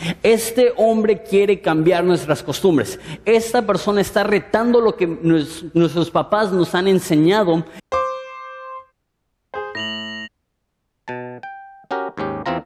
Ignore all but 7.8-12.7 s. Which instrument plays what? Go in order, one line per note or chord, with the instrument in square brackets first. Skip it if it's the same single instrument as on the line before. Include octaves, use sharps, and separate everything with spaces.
[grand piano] C5 D6
[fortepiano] G#4 C5
[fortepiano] A2 [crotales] A#6 F7 F#7
[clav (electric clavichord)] B2 A5
G5
C#4 F#4 G4 A#4
D#2 G#2 C#4 G4
E2 E3 C4 F4 A#5